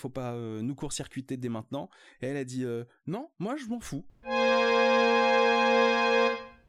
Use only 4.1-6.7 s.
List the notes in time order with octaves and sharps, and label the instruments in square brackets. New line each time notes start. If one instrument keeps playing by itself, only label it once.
[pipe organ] A#3 C5 G#5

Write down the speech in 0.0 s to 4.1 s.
faut pas euh, nous court-circuiter dès maintenant. Et elle a dit euh, non, moi je m'en fous.